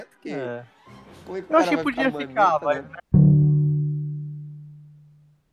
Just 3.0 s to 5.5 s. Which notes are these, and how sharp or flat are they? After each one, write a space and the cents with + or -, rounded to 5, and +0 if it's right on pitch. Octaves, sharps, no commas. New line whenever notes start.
D3 +20 F#3 +0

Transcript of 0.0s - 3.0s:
Porque É. como é que Eu acho que podia ficar ficar, maneta, mas, né?